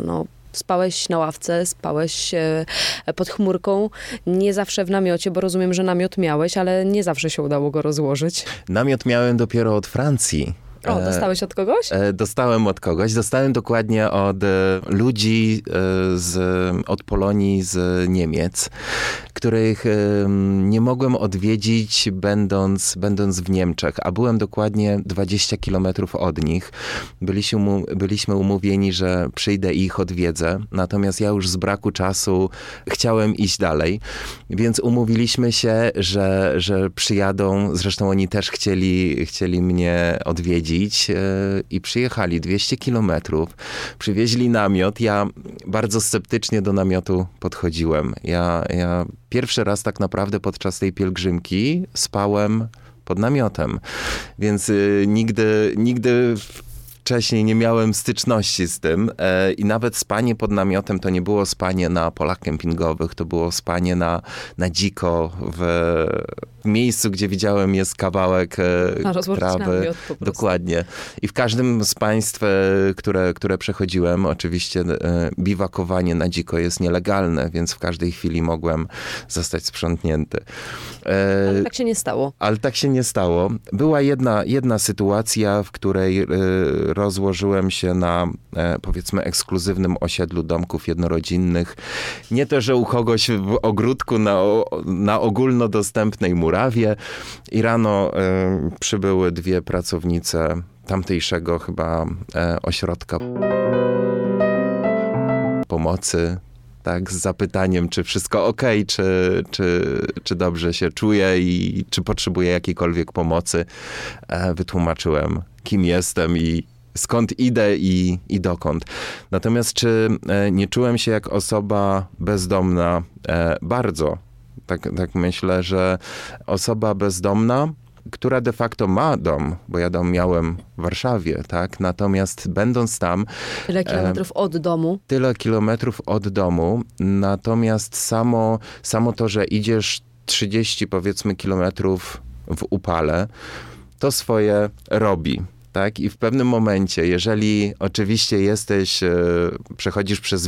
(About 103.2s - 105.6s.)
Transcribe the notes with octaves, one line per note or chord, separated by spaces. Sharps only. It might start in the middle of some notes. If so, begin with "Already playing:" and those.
Already playing: B2
G3
D#5
C5
B2
B4
G3
G3
D#5
C4
A3 E5
C3
E5
C3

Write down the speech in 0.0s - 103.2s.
No, spałeś na ławce, spałeś e, pod chmurką, nie zawsze w namiocie, bo rozumiem, że namiot miałeś, ale nie zawsze się udało go rozłożyć. Namiot miałem dopiero od Francji. O, E, dostałeś od kogoś? E, Dostałem od kogoś. Dostałem dokładnie od e, ludzi z, od Polonii z Niemiec, których nie mogłem odwiedzić będąc, będąc w Niemczech, a byłem dokładnie 20 kilometrów od nich. Byliśmy umówieni, że przyjdę i ich odwiedzę, natomiast ja już z braku czasu chciałem iść dalej, więc umówiliśmy się, że, że przyjadą. Zresztą oni też chcieli, chcieli mnie odwiedzić e, i przyjechali 200 kilometrów. Przywieźli namiot. Ja bardzo sceptycznie do namiotu podchodziłem. Ja, ja pierwszy raz tak naprawdę podczas tej pielgrzymki spałem pod namiotem, więc y, nigdy, nigdy wcześniej nie miałem styczności z tym e, i nawet spanie pod namiotem to nie było spanie na polach kempingowych, to było spanie na, na dziko w, miejscu, gdzie widziałem jest kawałek e, trawy. Dokładnie. I w każdym z państw, e, które, które przechodziłem, oczywiście e, biwakowanie na dziko jest nielegalne, więc w każdej chwili mogłem zostać sprzątnięty. E, Ale tak się nie stało. ale tak się nie stało. Była jedna, jedna sytuacja, w której e, rozłożyłem się na e, powiedzmy ekskluzywnym osiedlu domków jednorodzinnych. Nie to, że u kogoś w ogródku na, na ogólnodostępnej murawie i rano e, przybyły dwie pracownice tamtejszego chyba e, ośrodka